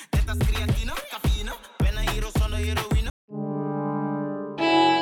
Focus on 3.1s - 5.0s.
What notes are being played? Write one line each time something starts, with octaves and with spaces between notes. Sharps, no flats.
D3 G3 G#3
F#1 F#3 E4 G#5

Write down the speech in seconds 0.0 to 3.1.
Net als creatine, cafeïne. Ben een hero zonder heroïne.